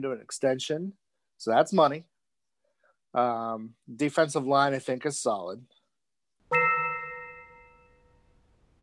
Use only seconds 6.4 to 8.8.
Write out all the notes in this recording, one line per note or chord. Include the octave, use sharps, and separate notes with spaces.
B4 A#5 E6 A#6 C7 E7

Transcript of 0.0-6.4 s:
to an extension. So that's money. Um, defensive line, I think, is solid.